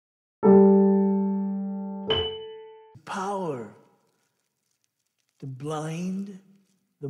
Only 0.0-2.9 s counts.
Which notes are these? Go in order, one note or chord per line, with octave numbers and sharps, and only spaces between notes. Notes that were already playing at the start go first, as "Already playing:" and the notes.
G3 A4
A4 F#7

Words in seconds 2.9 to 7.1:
power to blind the